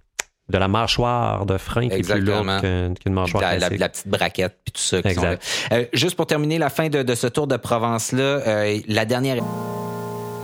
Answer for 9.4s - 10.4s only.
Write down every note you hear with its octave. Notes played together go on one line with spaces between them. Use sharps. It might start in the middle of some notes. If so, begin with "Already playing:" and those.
Already playing: A#2 F3 G#3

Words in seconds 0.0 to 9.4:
de la mâchoire de frein qui est plus lourde qu'une mâchoire la, la, petite braquette puis tout ça. Euh, juste pour terminer la fin de, de ce tour de Provence-là, euh, la dernière